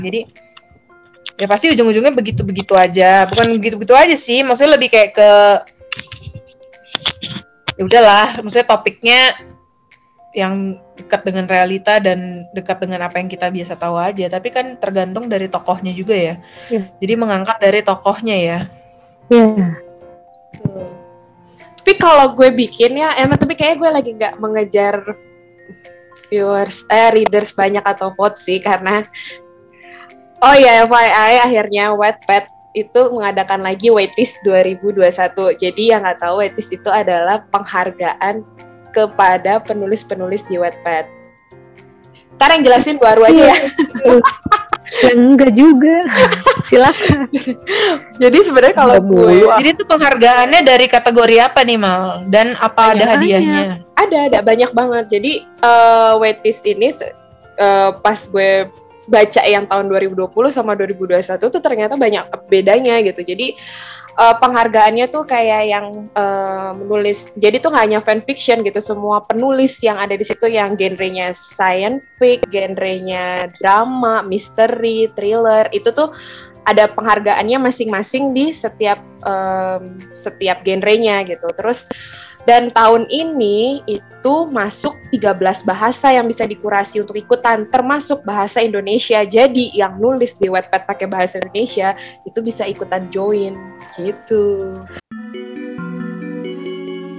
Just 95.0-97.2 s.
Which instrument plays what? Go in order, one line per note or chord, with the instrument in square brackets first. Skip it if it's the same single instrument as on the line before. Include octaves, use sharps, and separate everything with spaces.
[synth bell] A3 [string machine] B3 B4
[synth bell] F#4
[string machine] B3 B4
[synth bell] D4
F3
A3
D4
[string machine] C#4 C#5 [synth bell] F#4
[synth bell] F#4
F#4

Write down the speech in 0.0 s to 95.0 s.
Jadi ya pasti ujung-ujungnya begitu-begitu aja. Bukan begitu-begitu aja sih, maksudnya lebih kayak ke ya udahlah, maksudnya topiknya yang dekat dengan realita dan dekat dengan apa yang kita biasa tahu aja. Tapi kan tergantung dari tokohnya juga ya. Iya. Jadi mengangkat dari tokohnya ya. Ya. Tapi kalau gue bikin ya, emang tapi kayak gue lagi nggak mengejar viewers, eh readers banyak atau vote sih karena oh ya FYI akhirnya Wattpad itu mengadakan lagi Waitlist 2021. Jadi yang nggak tahu Waitlist itu adalah penghargaan kepada penulis-penulis di Wattpad. Ntar yang jelasin baru aja ya. Ya, enggak juga. Silakan. Jadi sebenarnya kalau gue. Jadi itu penghargaannya dari kategori apa nih Mal? Dan apa ada Banyak. hadiahnya? ada ada banyak banget jadi eh waitlist ini eh, pas gue baca yang tahun 2020 sama 2021 tuh ternyata banyak bedanya gitu jadi eh, penghargaannya tuh kayak yang eh, menulis jadi tuh hanya fanfiction gitu semua penulis yang ada di situ yang genrenya scientific genrenya drama misteri thriller itu tuh ada penghargaannya masing-masing di setiap em, setiap genrenya gitu. Terus dan tahun ini itu masuk 13 bahasa yang bisa dikurasi untuk ikutan, termasuk bahasa Indonesia. Jadi yang nulis di Wattpad pakai bahasa Indonesia itu bisa ikutan join gitu.